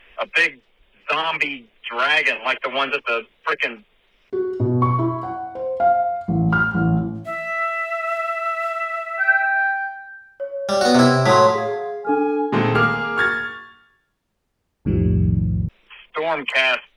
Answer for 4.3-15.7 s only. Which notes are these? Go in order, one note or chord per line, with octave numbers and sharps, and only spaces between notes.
F#4
B2
C#6
E4
F#5
C5
F5
A1
F6
A1
E5
G5
C#5
G3
B3 F#4
C3 E4
A2 F#3 C6 D#6 B6
G#4 F5 G#6
D4 A4 G#5 F6
A#2 D#3 G#3 A3 C4
A#3 G#4 D6 F6
C#6 F6 G#6 A6
B1 F2 A2 D#3 F3 G3